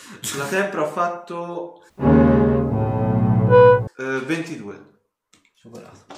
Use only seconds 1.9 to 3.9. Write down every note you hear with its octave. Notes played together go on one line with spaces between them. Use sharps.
D#2 C#3 G#3
B1 A2
B4